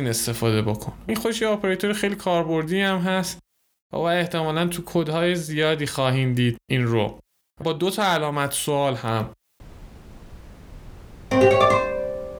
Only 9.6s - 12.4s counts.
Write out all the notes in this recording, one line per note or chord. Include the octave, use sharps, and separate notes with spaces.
C4
G4
C#5
D5
C5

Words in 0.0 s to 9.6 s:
این استفاده بکن. این خودش یه آپریتور خیلی کاربردی هم هست. و احتمالا تو کدهای زیادی خواهیم دید این رو. با دو تا علامت سوال هم